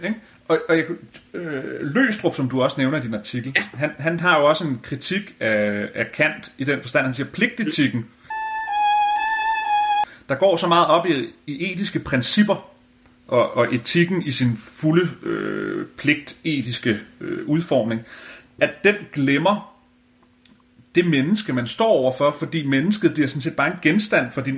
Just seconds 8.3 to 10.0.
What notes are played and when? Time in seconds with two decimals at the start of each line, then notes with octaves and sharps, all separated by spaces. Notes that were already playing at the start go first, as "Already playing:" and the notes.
Already playing: A5
8.70 G#5
9.18 A5
9.67 G#5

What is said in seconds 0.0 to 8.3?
Ikke? Og, og jeg, øh, Løstrup, som du også nævner i din artikel, han, han har jo også en kritik af, af Kant i den forstand, han siger, pligtetikken,